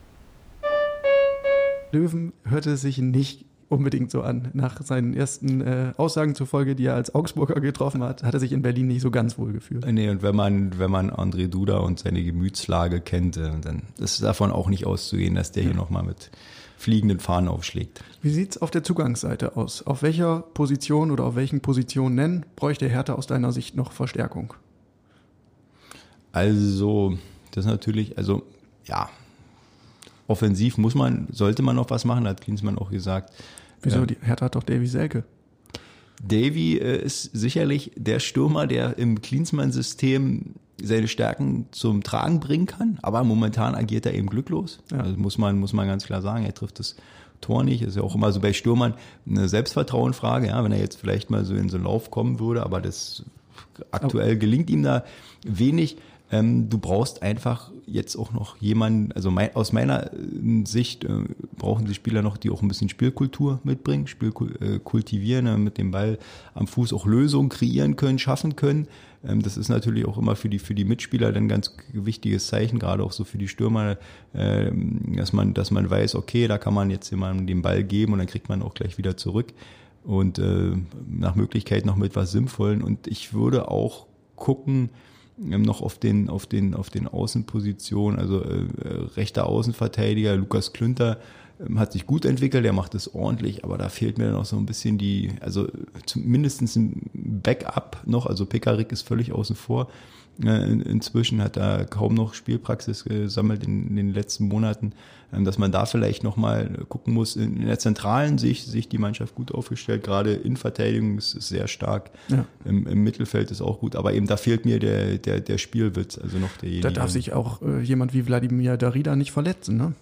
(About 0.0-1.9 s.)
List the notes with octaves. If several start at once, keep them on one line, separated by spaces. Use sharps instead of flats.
D5
C#5
C#5